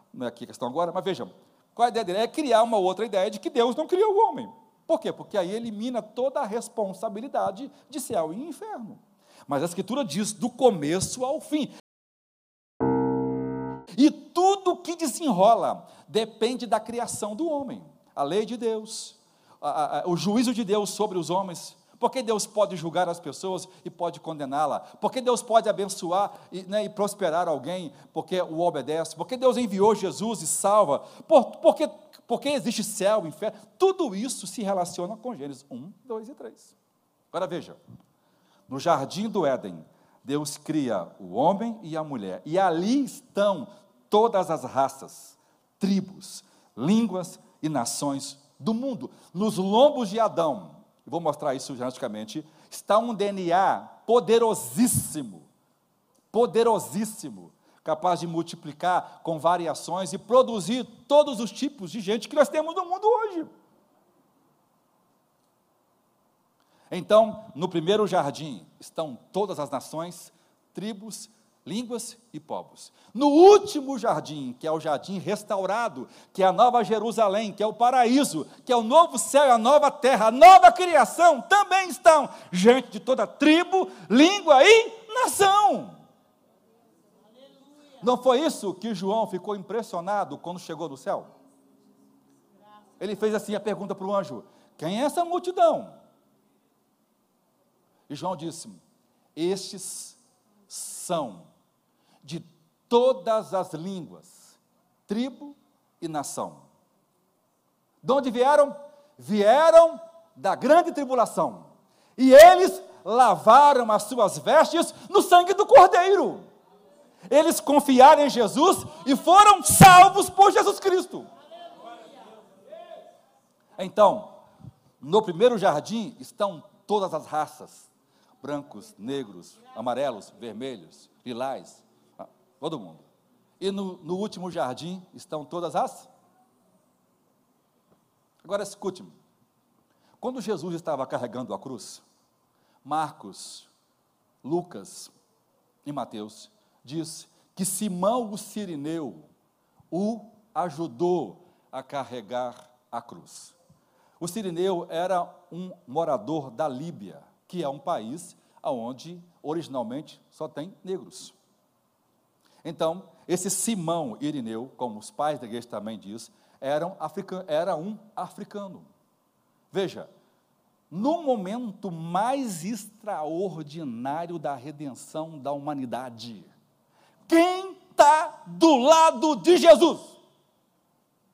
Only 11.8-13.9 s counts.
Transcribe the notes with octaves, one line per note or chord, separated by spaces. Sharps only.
C2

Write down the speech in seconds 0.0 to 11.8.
não é aqui a questão agora, mas vejam, qual é a ideia dele? É criar uma outra ideia de que Deus não criou o homem. Por quê? Porque aí elimina toda a responsabilidade de céu e inferno. Mas a Escritura diz do começo ao fim.